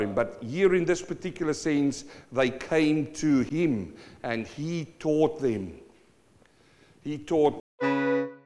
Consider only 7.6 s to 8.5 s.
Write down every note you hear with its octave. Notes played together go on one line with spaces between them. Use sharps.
C#3 B4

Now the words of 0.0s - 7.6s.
him. But here in this particular sense, they came to him and he taught them. He taught